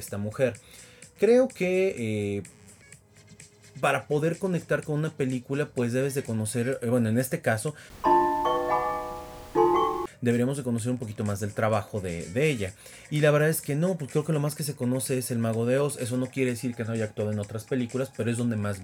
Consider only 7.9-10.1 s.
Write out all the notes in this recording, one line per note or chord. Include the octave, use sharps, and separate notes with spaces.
D4 F4 D#5 A5 B5 C6
B4 D#5 G5 C#6
D#5 F#5 G#5 B5 D6
D#4 F4 A4 G#5 C6
F#4 G5 C#6